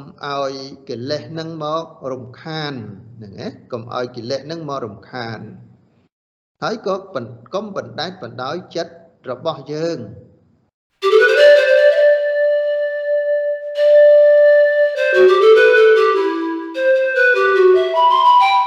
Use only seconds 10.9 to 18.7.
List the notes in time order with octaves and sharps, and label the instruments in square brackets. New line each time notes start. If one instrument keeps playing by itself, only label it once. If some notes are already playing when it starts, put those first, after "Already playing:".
[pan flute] G4
A4
B4
C5
D5
C5
C5
D5
E5
D5
D5
C5
F#4
G4
A4
B4
A4
G4
E4
C5
C5
B4
G4
F#4
E5
B5
C6
B5
G5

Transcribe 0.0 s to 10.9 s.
ឲ្យកិលេសនឹងមករំខានហ្នឹងណាកុំឲ្យកិលេសនឹងមករំខានហើយក៏កុំបណ្ដែតបណ្ដោយចិត្តរបស់យើង